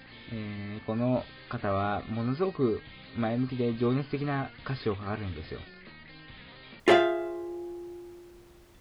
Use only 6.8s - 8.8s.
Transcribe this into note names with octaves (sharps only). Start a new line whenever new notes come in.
F4 G#4 C5 E5 F5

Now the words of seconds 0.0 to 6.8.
えー、この方はものすごく前向きで情熱的な歌詞を書かれるんですよ。